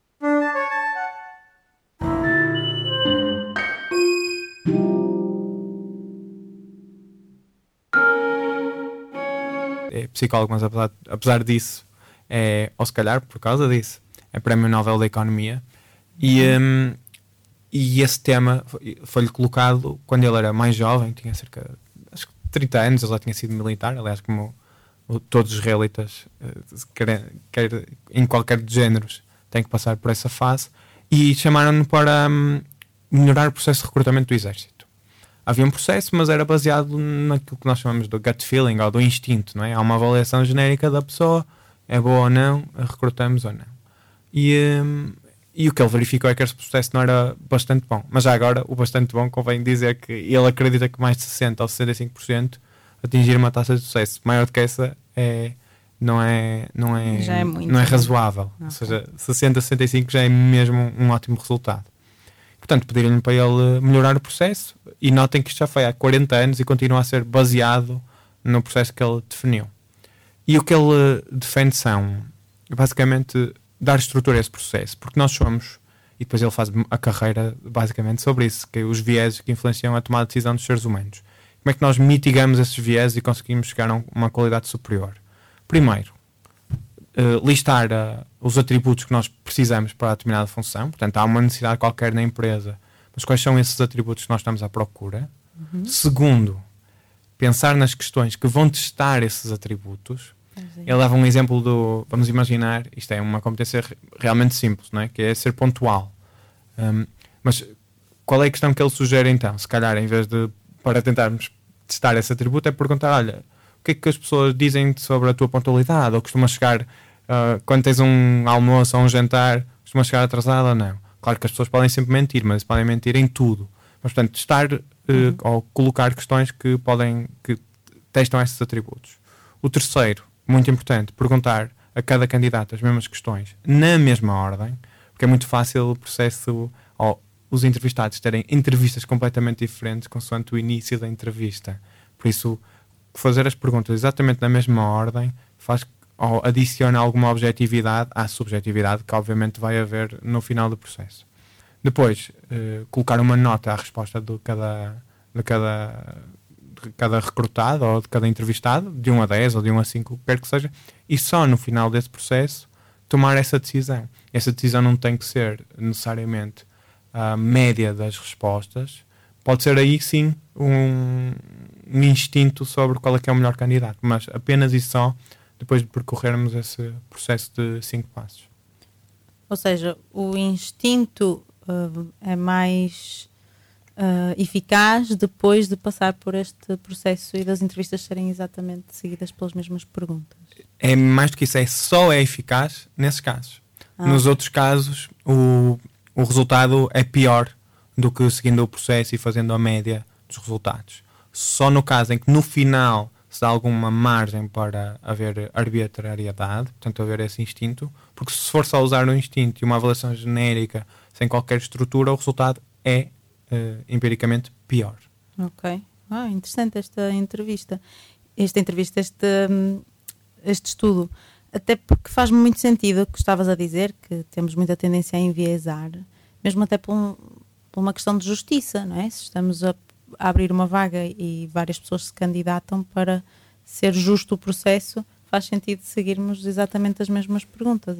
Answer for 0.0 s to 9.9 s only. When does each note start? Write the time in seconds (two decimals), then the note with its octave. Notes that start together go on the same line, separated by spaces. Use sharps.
0.23 D4
0.41 A5
0.55 C#5
0.71 A5
0.96 F#5
2.01 F1 A#1 E4 A#5
2.23 A#2 D3 A6
2.55 F#7
2.84 C5
3.05 G2 G#3 D4
3.56 G6 C#7
3.91 F4 D#7
4.65 C3 F3 G3 D#4 E4 G4
7.93 C#4 A#4 F6
9.12 C#4 C#5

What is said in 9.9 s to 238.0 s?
é psicólogo, mas apesar, apesar disso, é, ou se calhar por causa disso, é Prémio Nobel da Economia. E, um, e esse tema foi-lhe colocado quando ele era mais jovem, tinha cerca de 30 anos, ele já tinha sido militar, aliás, como todos os israelitas, eh, quer, quer, em qualquer de géneros, têm que passar por essa fase, e chamaram-no para um, melhorar o processo de recrutamento do exército. Havia um processo, mas era baseado naquilo que nós chamamos do gut feeling, ou do instinto, não é? Há uma avaliação genérica da pessoa, é boa ou não, recrutamos ou não. E, um, e o que ele verificou é que esse processo não era bastante bom. Mas já agora, o bastante bom convém dizer que ele acredita que mais de 60% ou 65% atingir uma taxa de sucesso maior do que essa é, não é, não é, é não é razoável. Okay. Ou seja, 60, 65 já é mesmo um ótimo resultado. Portanto, pediram-lhe para ele melhorar o processo e notem que isto já foi há 40 anos e continua a ser baseado no processo que ele definiu. E o que ele defende são, basicamente, dar estrutura a esse processo, porque nós somos, e depois ele faz a carreira basicamente sobre isso, que é os vieses que influenciam a tomada de decisão dos seres humanos. Como é que nós mitigamos esses vieses e conseguimos chegar a uma qualidade superior? Primeiro, uh, listar uh, os atributos que nós precisamos para determinada função, portanto, há uma necessidade qualquer na empresa, mas quais são esses atributos que nós estamos à procura? Uhum. Segundo, pensar nas questões que vão testar esses atributos, é. ele dava um exemplo do. Vamos imaginar, isto é uma competência realmente simples, não é? Que é ser pontual. Um, mas qual é a questão que ele sugere então? Se calhar, em vez de para tentarmos testar esse atributo, é perguntar: olha, o que é que as pessoas dizem sobre a tua pontualidade? Ou costuma chegar, uh, quando tens um almoço ou um jantar, costuma chegar atrasado ou não? Claro que as pessoas podem sempre mentir, mas podem mentir em tudo. Mas, portanto, testar uh, uhum. ou colocar questões que podem, que testam esses atributos. O terceiro, muito importante, perguntar a cada candidato as mesmas questões na mesma ordem, porque é muito fácil o processo, ou os entrevistados terem entrevistas completamente diferentes consoante o início da entrevista. Por isso, fazer as perguntas exatamente na mesma ordem faz ou adiciona alguma objetividade à subjetividade que obviamente vai haver no final do processo. Depois, eh, colocar uma nota à resposta de cada, de cada de cada recrutado ou de cada entrevistado, de 1 a 10 ou de 1 a 5, o que quer que seja, e só no final desse processo tomar essa decisão. Essa decisão não tem que ser necessariamente a média das respostas, pode ser aí sim um instinto sobre qual é que é o melhor candidato, mas apenas e só depois de percorrermos esse processo de cinco passos. Ou seja, o instinto uh, é mais uh, eficaz depois de passar por este processo e das entrevistas serem exatamente seguidas pelas mesmas perguntas? É mais do que isso, é só é eficaz nesses casos. Ah. Nos outros casos, o, o resultado é pior do que seguindo o processo e fazendo a média dos resultados. Só no caso em que no final se dá alguma margem para haver arbitrariedade, portanto haver esse instinto, porque se for só usar o instinto e uma avaliação genérica sem qualquer estrutura, o resultado é uh, empiricamente pior. Ok. Ah, interessante esta entrevista. Esta entrevista, este, hum, este estudo. Até porque faz muito sentido o que estavas a dizer, que temos muita tendência a enviesar, mesmo até por, um, por uma questão de justiça, não é? Se estamos a abrir uma vaga e várias pessoas se candidatam para ser justo o processo, faz sentido seguirmos exatamente as mesmas perguntas.